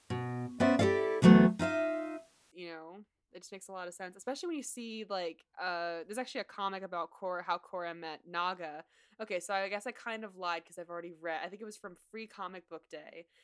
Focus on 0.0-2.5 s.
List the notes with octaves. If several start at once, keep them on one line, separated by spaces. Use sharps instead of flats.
B2
B3 C#4 C5 D5 E5
E4 G4 A4 D5 F5
D2 E3 F#3 A3 B3
D#4 F4 E5 F5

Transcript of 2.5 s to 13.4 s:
You know, it just makes a lot of sense, especially when you see like uh there's actually a comic about Korra how Korra met Naga. Okay, so I guess I kind of lied because I've already read. I think it was from Free Comic Book Day.